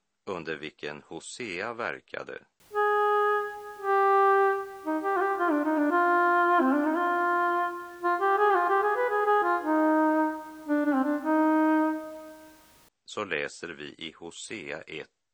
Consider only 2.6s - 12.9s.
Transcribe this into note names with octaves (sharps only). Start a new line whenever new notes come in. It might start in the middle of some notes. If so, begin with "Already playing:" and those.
G#4
G4
D#4
G4
F4
G4
F4
D4
D#4
D4
F4
C4
D4
D#4
F4
F4
G4
G#4
G4
F4
G4
G#4
B4
G#4
G#4
F4
D#4
D4
D4
C4
D4
D#4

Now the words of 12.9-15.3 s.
så läser vi i Hosea 1,